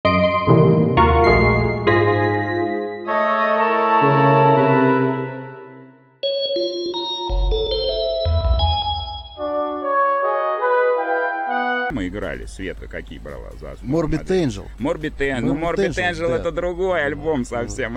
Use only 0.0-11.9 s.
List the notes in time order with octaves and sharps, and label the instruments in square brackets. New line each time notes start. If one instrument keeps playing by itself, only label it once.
[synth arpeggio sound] F#2 D#5 C6 D7
C6
A2 C3 D#3 E3 G3 A#3
D#2 F4 F#4 A#4 C#6
A#1 G#3 A3 C7
G#2 F4 G#4 C5 A#6 B6
[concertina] A3 A4 C#5 [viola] D#5
[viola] E4 A#4 [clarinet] A5
[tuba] C#3
[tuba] C3 [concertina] B4 E5
[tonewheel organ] C#5
F4
A#5
F#1
A4
C5
E5
E2
B1
G#5
[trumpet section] D4 F#4 D5
C#5
F#4 G#4 A#4 D#5
B4
E4 F5 G5
B3 F#5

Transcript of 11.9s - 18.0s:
Мы играли. Света какие брала за модель? Angel. Morbid Angel. Ну, Morbid Angel, да. это другой альбом совсем.